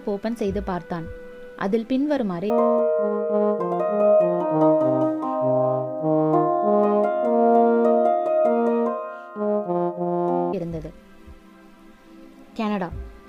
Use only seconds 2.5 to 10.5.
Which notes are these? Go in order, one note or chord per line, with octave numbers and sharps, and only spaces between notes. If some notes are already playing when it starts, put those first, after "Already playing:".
Already playing: A#3 D#5
C5
A#4
G#3
G#3
F3 C5
F5
D#5
G#3
D#5
F3 D#5
D#4
D#3
D#4
C3 D#4
D#4
C4
C3
D#3
F4
G#3
D#5
F5
A#3 F5
F5
D#5
F5
D#5
A#3 F5
D#5
C5
G#3
F3
F3
C4